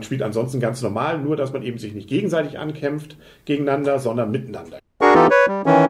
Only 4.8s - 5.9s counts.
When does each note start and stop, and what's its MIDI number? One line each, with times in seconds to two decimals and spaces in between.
5.01 5.14 62
5.01 5.14 66
5.01 5.14 68
5.01 5.14 70
5.01 5.14 85
5.14 5.27 52
5.14 5.27 59
5.14 5.27 63
5.14 5.27 65
5.14 5.27 67
5.14 5.27 69
5.30 5.46 71
5.30 5.46 73
5.48 5.62 55
5.66 5.85 51
5.66 5.85 52
5.66 5.85 61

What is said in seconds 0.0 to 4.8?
spielt ansonsten ganz normal, nur dass man eben sich nicht gegenseitig ankämpft gegeneinander, sondern miteinander